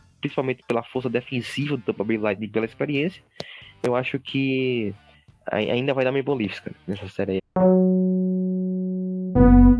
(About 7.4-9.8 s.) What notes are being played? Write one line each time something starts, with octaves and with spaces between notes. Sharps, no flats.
F#3
F#1 B3